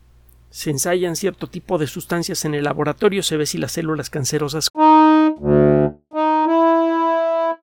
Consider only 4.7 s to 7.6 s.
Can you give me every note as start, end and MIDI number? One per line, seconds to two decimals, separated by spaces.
4.77 5.27 63
5.39 5.85 38
6.14 6.45 63
6.46 7.51 64